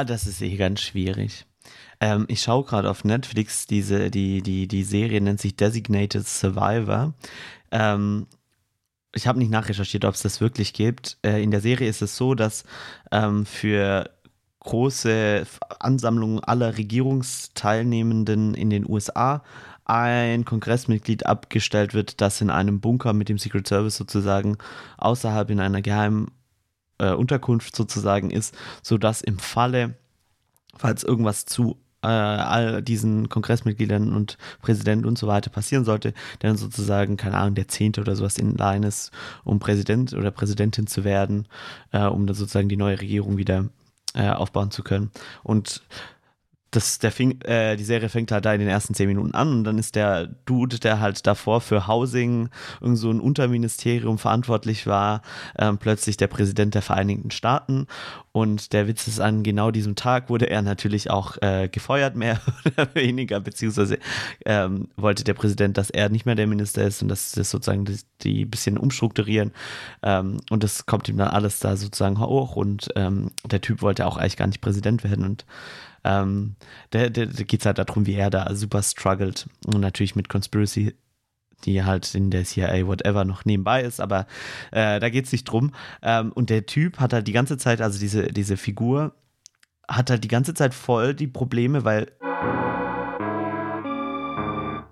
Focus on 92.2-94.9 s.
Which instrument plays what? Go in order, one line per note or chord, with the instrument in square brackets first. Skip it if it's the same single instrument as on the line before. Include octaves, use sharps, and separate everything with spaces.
[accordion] F3 C#4 B4
[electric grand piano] F2 G#2 B2
B1
[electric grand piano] G#2 [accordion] D3 E4
[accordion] D#2 D6 [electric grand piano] C#4
[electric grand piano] D2 G#2